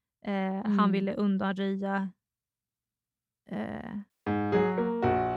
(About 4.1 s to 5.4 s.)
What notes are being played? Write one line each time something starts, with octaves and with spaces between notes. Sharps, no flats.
G#2
F#3 G#4
A#3
A#1 F#4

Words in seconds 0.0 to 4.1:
Eh, Han Mm. ville undanröja eh,